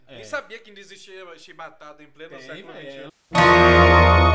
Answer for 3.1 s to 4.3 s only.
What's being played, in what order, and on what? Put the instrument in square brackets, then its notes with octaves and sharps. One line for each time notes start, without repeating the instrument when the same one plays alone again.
[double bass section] E2 E3 [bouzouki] F3 D4 [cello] F4 A#4 [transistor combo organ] D#5 C#6